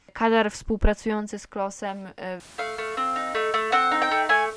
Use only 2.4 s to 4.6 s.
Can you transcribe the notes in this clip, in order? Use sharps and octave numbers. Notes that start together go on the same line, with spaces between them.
A3 F5
A3
C4
D#4
A3
A3
C4 F#5
D#4
G5
A3
A3 G#5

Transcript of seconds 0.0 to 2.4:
Kadar współpracujący z Klosem